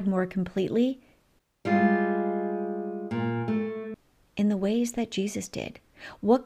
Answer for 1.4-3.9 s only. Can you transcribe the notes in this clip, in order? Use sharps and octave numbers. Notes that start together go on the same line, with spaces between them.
G3 G#3 F4
A#2
A3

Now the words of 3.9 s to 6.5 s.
in the ways that Jesus did? What